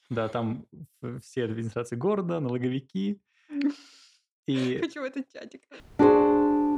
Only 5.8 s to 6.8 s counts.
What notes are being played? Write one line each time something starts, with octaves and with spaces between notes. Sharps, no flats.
D4 F#4 G#4 C5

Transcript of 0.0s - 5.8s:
да, там все администрации города, налоговики. И... Хочу в этот чатик.